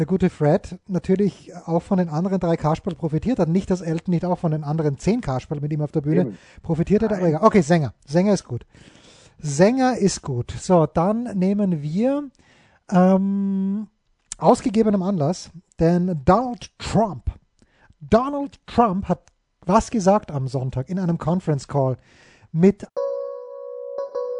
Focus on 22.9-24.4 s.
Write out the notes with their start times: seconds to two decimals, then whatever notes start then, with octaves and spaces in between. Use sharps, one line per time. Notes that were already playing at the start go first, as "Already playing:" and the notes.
22.97 B4 C#5
23.98 B4 C#5
24.15 B4 C#5